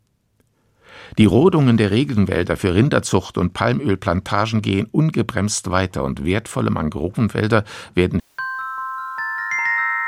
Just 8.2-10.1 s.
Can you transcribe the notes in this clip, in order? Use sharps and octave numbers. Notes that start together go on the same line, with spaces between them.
C6 G6
E6 G6
C6
F6
A#5 A6
F6 A#6
C7
A#5
A#6
E6 G6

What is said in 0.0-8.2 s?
Die Rodungen der Regenwälder für Rinderzucht und Palmölplantagen gehen ungebremst weiter und wertvolle Mangrovenwälder werden